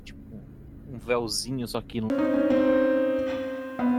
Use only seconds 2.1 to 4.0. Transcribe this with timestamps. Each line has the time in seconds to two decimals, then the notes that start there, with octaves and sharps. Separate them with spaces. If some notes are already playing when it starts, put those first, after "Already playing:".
Already playing: C4 C#4
2.18 D#4
2.34 C#4
2.50 C4
3.79 B3